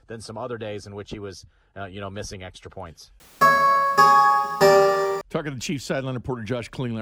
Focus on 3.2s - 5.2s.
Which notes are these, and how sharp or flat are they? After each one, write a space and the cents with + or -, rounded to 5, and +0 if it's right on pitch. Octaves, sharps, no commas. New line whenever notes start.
C#5 +0 E5 +0
G#4 +0 C#5 +10
G3 +0 A#4 +10 A5 +0